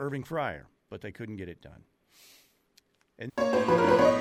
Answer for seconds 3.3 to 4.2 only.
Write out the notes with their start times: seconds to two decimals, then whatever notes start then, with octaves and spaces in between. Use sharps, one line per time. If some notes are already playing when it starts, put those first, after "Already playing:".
3.38 A#3 C#5
3.53 A2 C5
3.68 F3 B4
3.78 A#4
3.84 A2 B4
3.99 B3 C#5
4.05 D#5